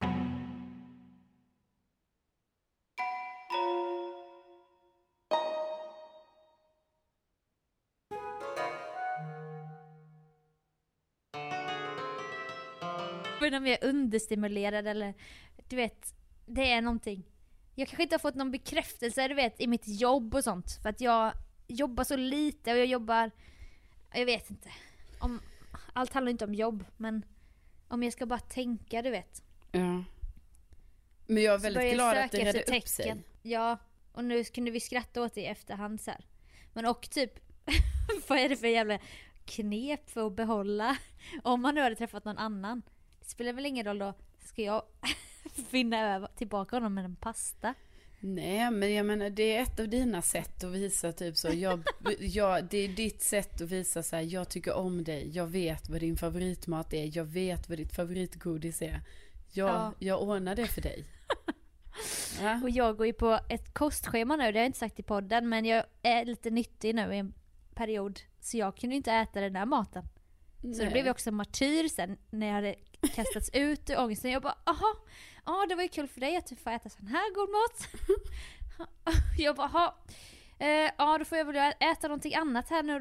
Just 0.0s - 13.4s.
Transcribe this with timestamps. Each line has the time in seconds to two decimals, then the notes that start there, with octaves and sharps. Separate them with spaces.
0.01 F2 C3 F#3 G#3 B3
2.98 F#5 B5 D7
3.50 F4 C#5 A#5 B5
5.31 D#5 A#5
8.11 G#4 B4 G#5
8.40 A3 F4 C#5
8.56 D#3 B3 F4 F5
8.94 F#5
9.17 D#3
11.34 D3
11.51 F#4
11.68 G#4
11.85 C4
11.98 C4
12.18 G4
12.32 E5
12.49 E5
12.82 F3
12.98 G3
13.24 A4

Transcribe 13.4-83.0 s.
vet inte om jag är understimulerad eller du vet, det är någonting. Jag kanske inte har fått någon bekräftelse du vet i mitt jobb och sånt för att jag jobbar så lite och jag jobbar, jag vet inte. Om, allt handlar inte om jobb men om jag ska bara tänka du vet. Ja. Men jag är väldigt glad att det redde upp sig. Ja, och nu kunde vi skratta åt det i efterhand så här. Men och typ, vad är det för jävla knep för att behålla? Om man nu hade träffat någon annan. Det spelar väl ingen roll då, ska jag finna över, tillbaka honom med en pasta? Nej, men jag menar det är ett av dina sätt att visa typ så. Jag, jag, det är ditt sätt att visa så här, jag tycker om dig, jag vet vad din favoritmat är, jag vet vad ditt favoritgodis är. Jag, Ja. jag ordnar det för dig. Ja. Och jag går ju på ett kostschema nu, det har jag inte sagt i podden, men jag är lite nyttig nu i en period. Så jag kunde inte äta den där maten. Så Nej. det blev jag också martyr sen när jag hade kastats ut ur ångesten. Jag bara, aha, ja det var ju kul för dig att du får äta sån här god mat. jag bara, aha, eh, ja då får jag väl äta någonting annat här nu